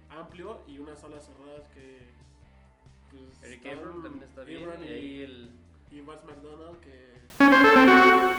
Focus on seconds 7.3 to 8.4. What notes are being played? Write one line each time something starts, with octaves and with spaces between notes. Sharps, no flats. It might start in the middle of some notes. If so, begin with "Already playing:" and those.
C#4
C5
A4
C4
F#4